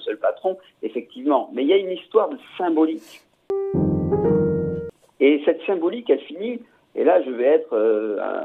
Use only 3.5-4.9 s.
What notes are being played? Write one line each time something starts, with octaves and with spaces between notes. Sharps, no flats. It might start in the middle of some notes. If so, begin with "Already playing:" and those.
Already playing: G4
G1 F2 D#3
G#4
G1 F2 D#3 A#4